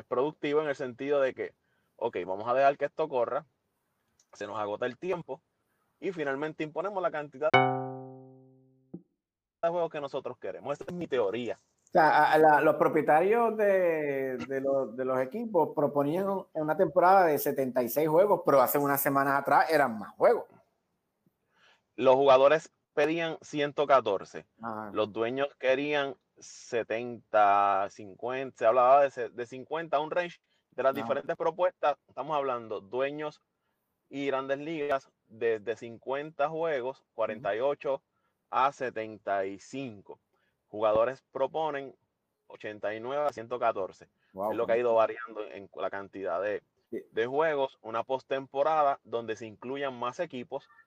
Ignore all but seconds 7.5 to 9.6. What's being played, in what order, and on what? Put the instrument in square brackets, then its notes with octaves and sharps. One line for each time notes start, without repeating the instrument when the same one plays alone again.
[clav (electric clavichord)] C3 F#5